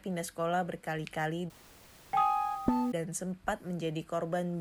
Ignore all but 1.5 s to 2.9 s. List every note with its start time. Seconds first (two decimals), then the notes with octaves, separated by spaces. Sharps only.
2.13 G5 G#5 D#6
2.68 B3 A5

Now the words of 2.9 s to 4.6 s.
dan sempat menjadi korban